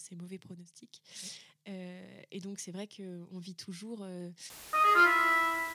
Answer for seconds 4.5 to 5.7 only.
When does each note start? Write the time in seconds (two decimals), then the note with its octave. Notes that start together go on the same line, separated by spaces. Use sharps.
4.73 D#5
4.84 G#4
4.95 F4
5.05 E4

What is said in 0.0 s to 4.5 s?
c'est mauvais pronostic. Et donc c'est vrai qu'on vit toujours.